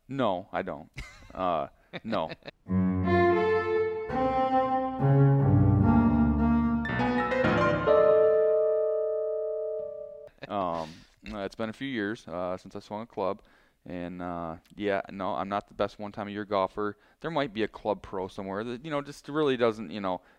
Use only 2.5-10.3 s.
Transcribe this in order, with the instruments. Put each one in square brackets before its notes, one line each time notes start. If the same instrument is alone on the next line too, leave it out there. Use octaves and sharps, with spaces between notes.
[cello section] F#2
F4
A4
[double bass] C4
C#3
B1 G2
D2 A#3
A#3
[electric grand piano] B1 A6
B3 G#5
E6 A#6
B4 C5 A#6
A1 D2 F3 D#4 D#5 F6
D5 C6
[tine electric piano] A4 D5 D#5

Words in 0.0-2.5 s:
No, I don't. uh, no.